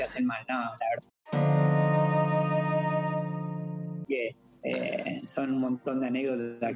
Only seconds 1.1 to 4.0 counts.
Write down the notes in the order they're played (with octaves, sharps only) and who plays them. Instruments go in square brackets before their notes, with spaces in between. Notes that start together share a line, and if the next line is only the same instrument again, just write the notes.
[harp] D3 F3 B3 [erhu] D#4